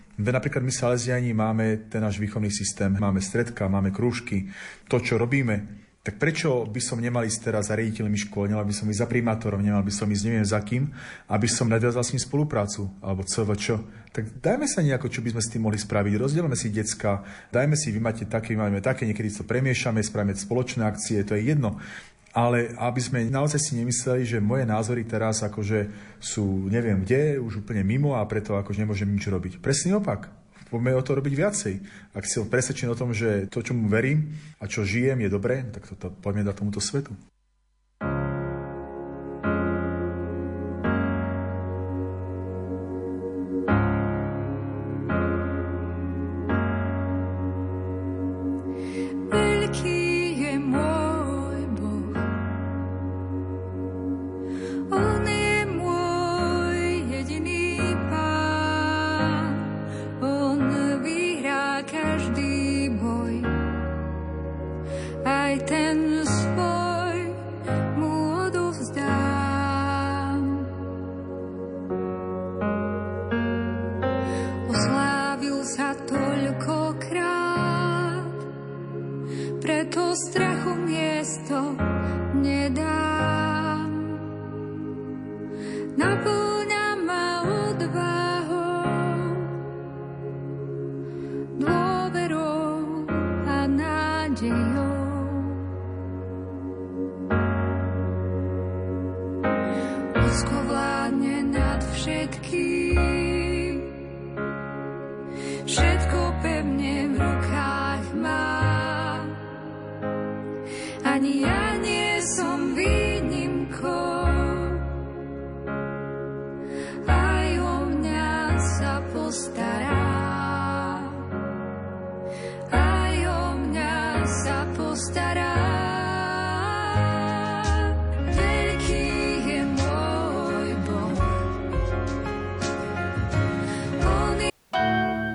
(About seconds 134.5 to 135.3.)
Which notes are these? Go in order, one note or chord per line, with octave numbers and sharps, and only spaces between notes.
D2 A2 E4 F#4 G6